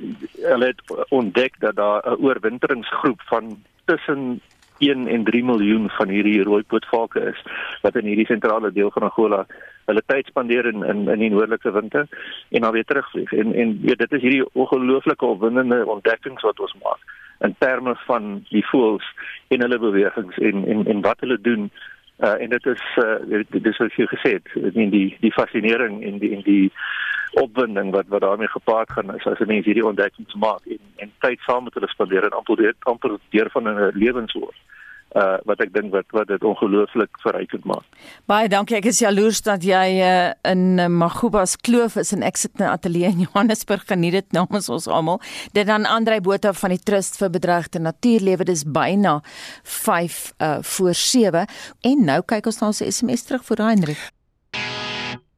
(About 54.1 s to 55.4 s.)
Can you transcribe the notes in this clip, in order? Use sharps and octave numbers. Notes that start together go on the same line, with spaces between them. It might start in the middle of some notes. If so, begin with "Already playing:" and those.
B2 G#3